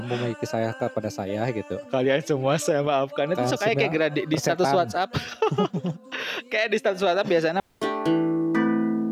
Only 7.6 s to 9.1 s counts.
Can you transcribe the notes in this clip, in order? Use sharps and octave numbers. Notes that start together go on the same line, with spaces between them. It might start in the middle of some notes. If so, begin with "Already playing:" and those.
A3 D4 G4
E3
A3 C4 B4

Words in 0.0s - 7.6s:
memiliki saya kepada saya gitu Kalian semua saya maafkan itu so kayak kayak grade di status. WhatsApp. kayak di status WhatsApp biasanya